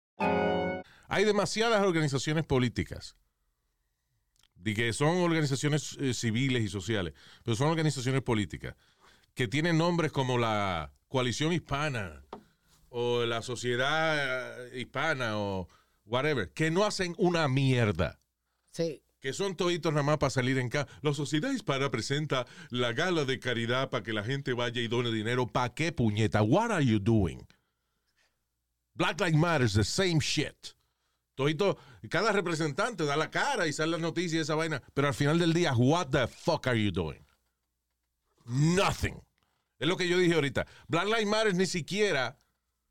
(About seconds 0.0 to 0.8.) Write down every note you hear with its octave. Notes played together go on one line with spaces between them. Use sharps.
F2 G#2 F#3 G#3 F#5 G#5 A5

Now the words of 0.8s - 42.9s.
Hay demasiadas organizaciones políticas de que son organizaciones eh, civiles y sociales, pero son organizaciones políticas que tienen nombres como la Coalición Hispana o la Sociedad eh, Hispana o whatever, que no hacen una mierda. sí Que son toditos nada más para salir en casa. La Sociedad Hispana presenta la gala de caridad para que la gente vaya y done dinero. ¿Para qué, puñeta? What are you doing? Black Lives Matter is the same shit. Todito, cada representante da la cara y sale las noticias y esa vaina. Pero al final del día, what the fuck are you doing? Nothing. Es lo que yo dije ahorita. Black Lives Matter ni siquiera.